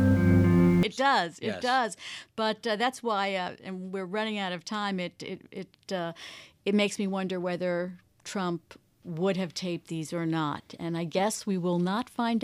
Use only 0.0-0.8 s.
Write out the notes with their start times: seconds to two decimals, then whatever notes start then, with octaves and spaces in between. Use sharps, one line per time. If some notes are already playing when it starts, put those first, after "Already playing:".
Already playing: G2 C4
0.17 F3
0.44 F3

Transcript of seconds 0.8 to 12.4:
It does, yes. it does. But uh, that's why, uh, and we're running out of time. It it it uh, it makes me wonder whether Trump would have taped these or not. And I guess we will not find